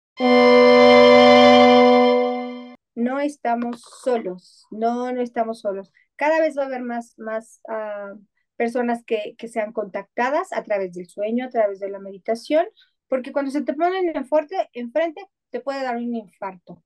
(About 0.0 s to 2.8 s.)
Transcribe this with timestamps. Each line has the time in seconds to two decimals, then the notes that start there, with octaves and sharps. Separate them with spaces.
0.21 B3 D5 C6